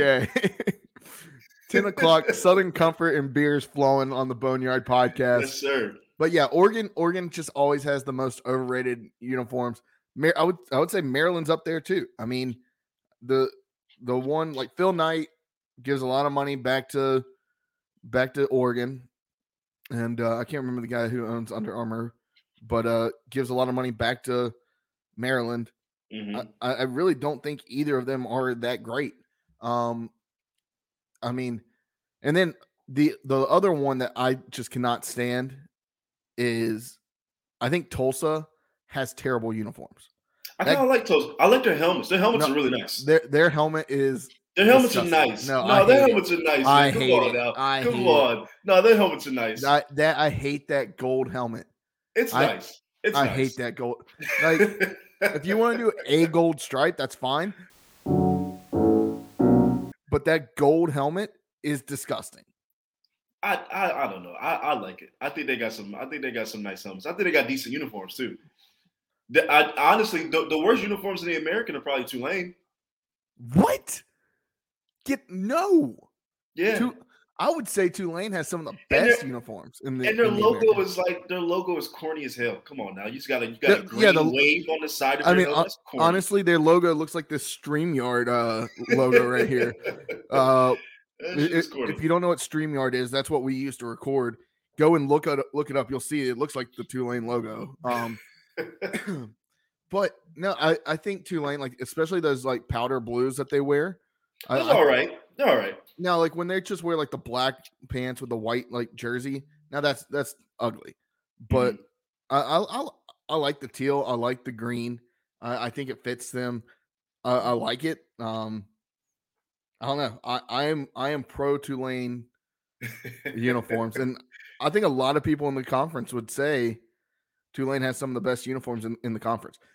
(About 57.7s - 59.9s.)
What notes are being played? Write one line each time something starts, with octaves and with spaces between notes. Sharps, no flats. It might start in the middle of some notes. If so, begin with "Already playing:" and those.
F#2 D3 F#3
G#2 E3 A3 C#4
C2 B2 F#3 A#3 C#4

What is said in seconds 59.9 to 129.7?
but that gold helmet is disgusting. I, I I don't know. I, I like it. I think they got some. I think they got some nice helmets. I think they got decent uniforms too. The, I honestly, the, the worst uniforms in the American are probably Tulane. What? Get no. Yeah, Tu- I would say Tulane has some of the best uniforms in the and their the logo American. is like their logo is corny as hell. Come on now, you just got a you got a green yeah, the- wave on the side of I mean. Honestly, their logo looks like this StreamYard uh, logo right here. Uh, That i- shit is i- corny. if you don't know what StreamYard is, that's what we used to record. Go and look at look it up. You'll see it looks like the Tulane logo. Um, but no, I I think Tulane like especially those like powder blues that they wear. I, all right. They're all right. Now, like when they just wear like the black pants with the white like jersey, Now that's that's ugly, but Mhm. I, I I I like the teal. I like the green. I, I think it fits them. I, I like it. Um, I don't know. I, I am I am pro Tulane uniforms, and I think a lot of people in the conference would say Tulane has some of the best uniforms in, in the conference.